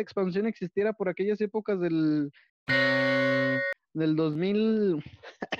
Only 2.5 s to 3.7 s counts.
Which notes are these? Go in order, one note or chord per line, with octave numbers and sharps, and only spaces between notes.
C3 C4 C#5 F#6 A#6 C7